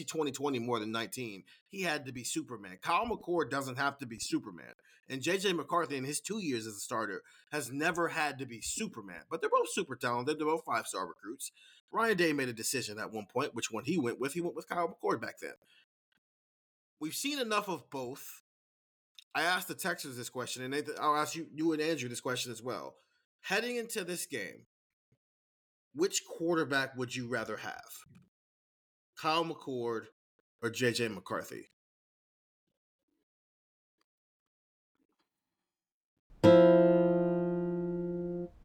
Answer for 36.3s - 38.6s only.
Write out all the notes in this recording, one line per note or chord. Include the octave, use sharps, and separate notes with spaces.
F3 E4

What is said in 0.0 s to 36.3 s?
2020 more than 19, he had to be Superman. Kyle McCord doesn't have to be Superman. And JJ McCarthy in his two years as a starter has never had to be Superman. But they're both super talented. They're both five star recruits. Ryan Day made a decision at one point, which one he went with. He went with Kyle McCord back then. We've seen enough of both. I asked the Texans this question, and I'll ask you, you and Andrew this question as well. Heading into this game, which quarterback would you rather have? Kyle McCord or JJ McCarthy?